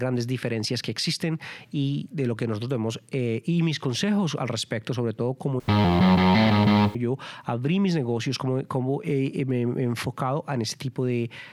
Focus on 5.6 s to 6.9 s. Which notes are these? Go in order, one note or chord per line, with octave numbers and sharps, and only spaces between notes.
G#2
F2
F#2
F#2
A2
G#2
G#2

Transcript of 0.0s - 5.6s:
grandes diferencias que existen y de lo que nosotros vemos eh, y mis consejos al respecto, sobre todo cómo